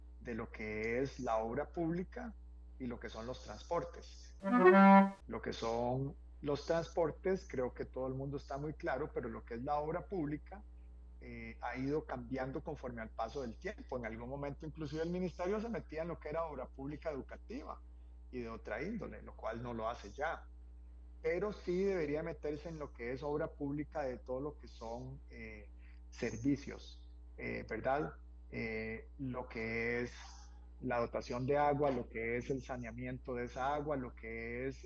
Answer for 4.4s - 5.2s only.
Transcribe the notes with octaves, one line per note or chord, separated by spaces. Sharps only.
G3
B3
F#3
F#4
G3